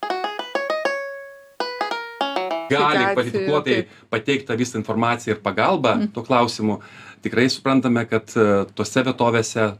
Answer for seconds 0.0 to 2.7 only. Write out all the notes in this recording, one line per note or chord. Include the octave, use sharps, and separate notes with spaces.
G#4
F#4
G#4
B4
C#5
D#5
C#5
B4
G#4
A#4
C#4
F#3
E3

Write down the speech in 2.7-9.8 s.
kvalifikuotai pateikti tą visą informaciją ir pagalbą mm. tuo klausimu. Tikrai suprantame, kad e, tose vietovėse